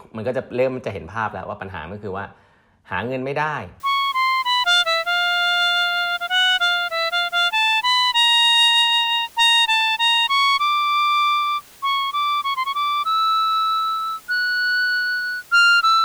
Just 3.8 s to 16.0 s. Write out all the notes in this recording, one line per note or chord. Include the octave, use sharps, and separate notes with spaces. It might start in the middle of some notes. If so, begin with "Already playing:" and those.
C#6
C6
B5
F5
E5
F5
F5
F#5
F5
E5
F5
F5
A5
B5
A#5
A#5
A5
A#5
C#6
D6
C#6
D6
C#6
C6
C#6
D6
E6
F#6
F6
E6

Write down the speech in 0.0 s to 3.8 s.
มันก็จะเริ่มจะเห็นภาพแล้วว่าปัญหาก็คือว่าหาเงินไม่ได้